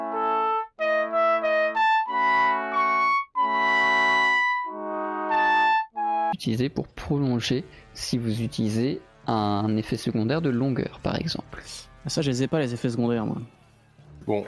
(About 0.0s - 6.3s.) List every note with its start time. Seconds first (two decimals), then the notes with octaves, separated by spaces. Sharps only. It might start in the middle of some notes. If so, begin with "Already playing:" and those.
Already playing: A3 C#4 E4
0.14 A4
0.78 A3 E4 D#5
1.10 E5
1.43 D#5
1.75 A5
2.07 A3 C#4 F#4 B5
2.72 C#6
3.36 A3 C#4 F#4 B5
4.65 G#3 D#4 F#4
5.30 A5
5.94 A3 E4 G#5